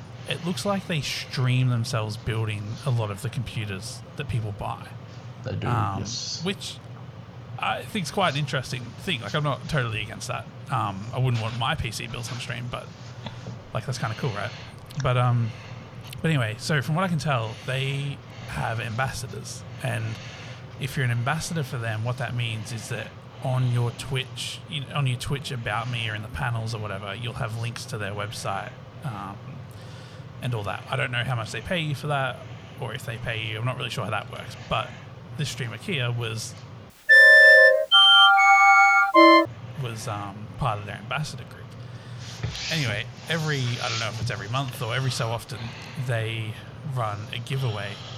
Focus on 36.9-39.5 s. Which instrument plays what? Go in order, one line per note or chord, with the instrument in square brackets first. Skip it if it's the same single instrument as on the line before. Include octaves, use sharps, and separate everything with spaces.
[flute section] C5 C#5 D#5 [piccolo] A6
[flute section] G5 D6 F6 [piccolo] G7
[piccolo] C#7
[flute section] E4 D5 D#5 [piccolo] C6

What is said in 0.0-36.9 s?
it looks like they stream themselves building a lot of the computers that people buy They do. um, yes. which I think is quite an interesting thing. Like, I'm not totally against that. Um, I wouldn't want my PC built on stream, but like that's kind of cool, right? But um, but anyway, so from what I can tell, they have ambassadors, and if you're an ambassador for them, what that means is that on your Twitch, you know, on your Twitch about me or in the panels or whatever, you'll have links to their website um, and all that. I don't know how much they pay you for that, or if they pay you. I'm not really sure how that works, but this streamer Kia was